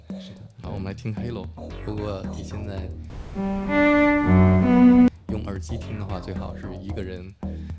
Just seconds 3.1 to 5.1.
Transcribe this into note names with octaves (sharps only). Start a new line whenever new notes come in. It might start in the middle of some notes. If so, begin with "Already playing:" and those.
G3
D4
F#2
B3